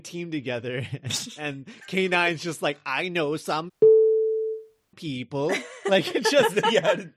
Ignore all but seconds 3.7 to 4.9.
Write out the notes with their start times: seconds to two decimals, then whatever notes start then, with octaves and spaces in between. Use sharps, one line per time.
3.82 A4